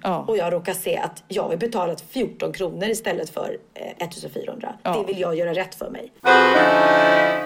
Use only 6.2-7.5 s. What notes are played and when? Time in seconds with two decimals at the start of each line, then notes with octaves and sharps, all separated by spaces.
6.25 F2 F#4 G#4 B4 C5 F#5
6.54 D3 F3 C#4 D#4 E4 C5